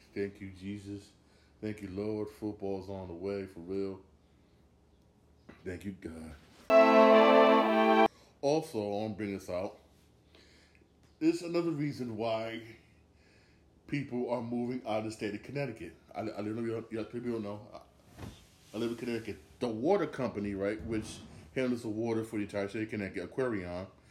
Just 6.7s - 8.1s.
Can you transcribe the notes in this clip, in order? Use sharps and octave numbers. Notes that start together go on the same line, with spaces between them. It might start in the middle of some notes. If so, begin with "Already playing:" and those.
Already playing: A3 C4 E4 E5
D5
A3 E4 G4 G5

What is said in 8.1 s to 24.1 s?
Also, I'm to bring this out. This is another reason why people are moving out of the state of Connecticut. I, I don't know, yeah, people don't know. I, I live in Connecticut. The water company, right, which handles the water for the entire state of Connecticut, Aquarion,